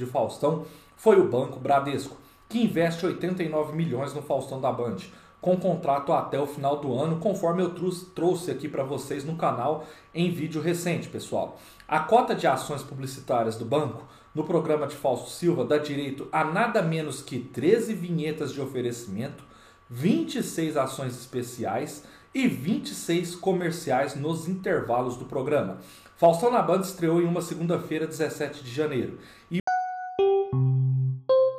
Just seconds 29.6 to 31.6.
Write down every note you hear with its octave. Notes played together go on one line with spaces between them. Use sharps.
F#5
G4
C3
C5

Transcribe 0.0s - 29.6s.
de Faustão foi o Banco Bradesco, que investe 89 milhões no Faustão da Band, com contrato até o final do ano, conforme eu trouxe aqui para vocês no canal em vídeo recente, pessoal. A cota de ações publicitárias do banco no programa de Fausto Silva dá direito a nada menos que 13 vinhetas de oferecimento, 26 ações especiais e 26 comerciais nos intervalos do programa. Faustão na Banda estreou em uma segunda-feira, 17 de janeiro, e